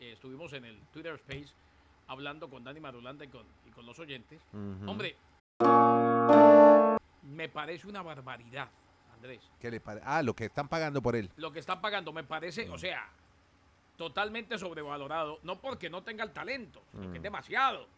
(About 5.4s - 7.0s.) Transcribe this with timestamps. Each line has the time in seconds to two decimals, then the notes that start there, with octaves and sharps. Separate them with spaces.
5.60 A#2 C#4
6.29 A3 D4 G#5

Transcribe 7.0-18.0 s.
me parece una barbaridad, Andrés. ¿Qué le pare- Ah, lo que están pagando por él. Lo que están pagando me parece, o sea, totalmente sobrevalorado. No porque no tenga el talento, sino que es demasiado.